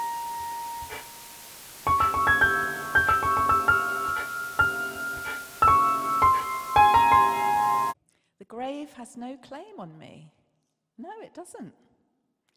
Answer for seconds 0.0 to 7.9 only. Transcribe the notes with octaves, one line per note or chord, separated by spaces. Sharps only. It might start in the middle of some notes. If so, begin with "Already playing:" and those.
Already playing: A#5
C#6
E6
C#6
G#6
G6
G6
E6
C#6
C#6
E6
F6
F6
E6
C#6
C6
G#5
A#5
C6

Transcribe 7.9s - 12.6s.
The grave has no claim on me. No, it doesn't.